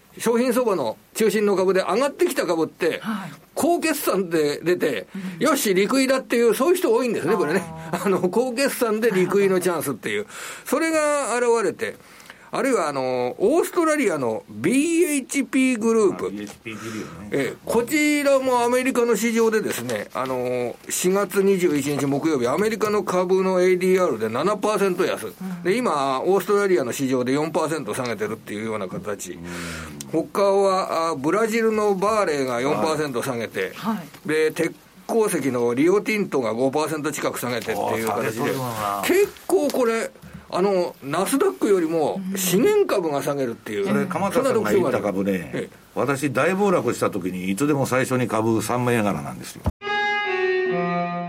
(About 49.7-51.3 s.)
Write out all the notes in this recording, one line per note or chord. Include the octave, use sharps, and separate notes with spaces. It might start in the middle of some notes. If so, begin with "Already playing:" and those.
G#4
F#4 G4
F3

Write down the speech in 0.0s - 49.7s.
商品相場の中心の株で上がってきた株って、はい、高決算で出て、うん、よし、利食いだっていう、そういう人多いんですね、これね。あ の、高決算で利食いのチャンスっていう。それが現れて、あるいはあの、オーストラリアの BHP グループ。えこちらもアメリカの市場でですね、あの、4月21日木曜日、アメリカの株の ADR で7%安。で、今、オーストラリアの市場で4%下げてるっていうような形。他は、あブラジルのバーレーが4%下げて、はい、で、鉄 鉱石のリオティントが5%近く下げてっていう形で、結構これ、あの、ナスダックよりも資源株が下げるっていう。それ、鎌田さんが言った株ね、私、大暴落した時に、いつでも最初に株3万円柄なんですよ。